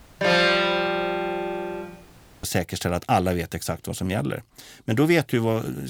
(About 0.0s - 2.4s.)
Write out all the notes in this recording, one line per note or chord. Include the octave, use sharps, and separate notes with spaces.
F3 G3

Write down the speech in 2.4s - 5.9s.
att säkerställa att alla vet exakt vad som gäller. Men då vet du vad,